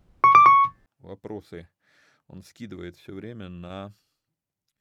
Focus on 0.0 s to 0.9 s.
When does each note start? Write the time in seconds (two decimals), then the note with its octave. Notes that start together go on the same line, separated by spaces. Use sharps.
0.24 C#6
0.35 D6
0.46 C#6